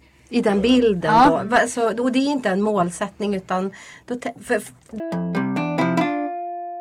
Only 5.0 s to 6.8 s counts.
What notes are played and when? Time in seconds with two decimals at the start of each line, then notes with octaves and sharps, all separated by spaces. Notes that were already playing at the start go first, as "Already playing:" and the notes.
Already playing: E4
5.12 F2
5.35 C3 G3
5.56 E2 D4
5.78 C3 F3 E4
5.97 E4
6.01 D4 F4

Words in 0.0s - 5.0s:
I den bilden Ja. då. Så, och det är inte en målsättning utan då, för, för,